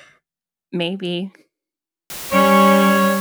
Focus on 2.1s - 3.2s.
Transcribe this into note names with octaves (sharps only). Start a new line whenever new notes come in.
G3 C#4 C#5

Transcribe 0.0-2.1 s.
Maybe